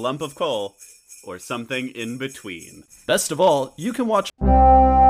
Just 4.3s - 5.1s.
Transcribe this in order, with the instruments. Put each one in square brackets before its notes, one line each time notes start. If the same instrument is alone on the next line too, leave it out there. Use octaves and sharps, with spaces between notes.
[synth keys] C2 C3 G3 [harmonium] C4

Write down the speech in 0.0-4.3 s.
lump of coal, or something in between. Best of all, you can watch